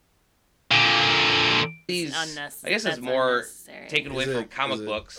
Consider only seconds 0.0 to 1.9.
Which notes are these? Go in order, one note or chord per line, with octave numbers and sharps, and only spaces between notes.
A#2 D3